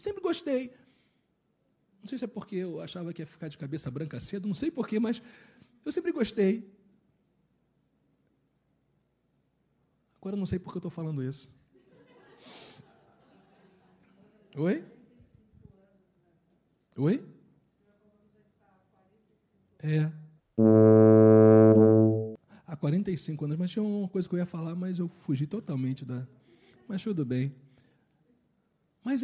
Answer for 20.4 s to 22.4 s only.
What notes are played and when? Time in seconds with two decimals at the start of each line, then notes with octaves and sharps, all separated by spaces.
20.59 A2
21.75 A2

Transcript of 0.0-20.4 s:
sempre gostei. Não sei se é porque eu achava que ia ficar de cabeça branca cedo, não sei porquê, mas eu sempre gostei. Agora eu não sei por que eu estou falando isso. Oi? Oi? É,